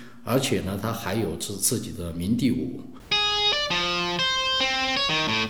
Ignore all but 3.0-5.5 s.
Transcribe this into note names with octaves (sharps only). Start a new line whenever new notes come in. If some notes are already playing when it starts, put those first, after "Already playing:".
G#4
D5
F3
C5
C4
C#5
D#3
A2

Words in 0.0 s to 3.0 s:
而且呢，它还有自自己的民地武